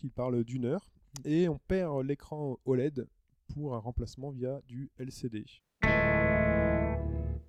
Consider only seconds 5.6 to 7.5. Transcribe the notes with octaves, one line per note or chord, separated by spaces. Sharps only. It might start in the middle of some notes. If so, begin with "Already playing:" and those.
D1 E2 A#2 E3 G#3 A3